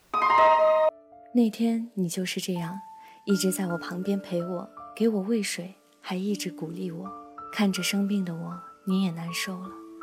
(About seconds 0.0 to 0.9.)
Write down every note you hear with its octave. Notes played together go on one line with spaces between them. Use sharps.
D#6
C6
A#5
D#5